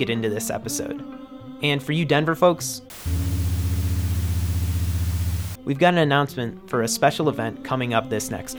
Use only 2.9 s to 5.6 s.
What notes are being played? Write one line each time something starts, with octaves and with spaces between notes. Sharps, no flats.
E2 G2 G3 C#4